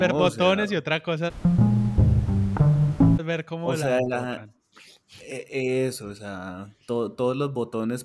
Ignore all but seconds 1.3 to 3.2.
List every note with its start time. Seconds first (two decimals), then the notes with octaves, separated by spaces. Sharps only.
1.45 F3
1.58 A#2 G#3
1.98 D2 G#2 B2 D#3
2.29 G2
2.60 D3 D#3
3.00 D1 A2 E3 C#4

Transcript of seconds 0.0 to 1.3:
ver o botones sea, y otra cosa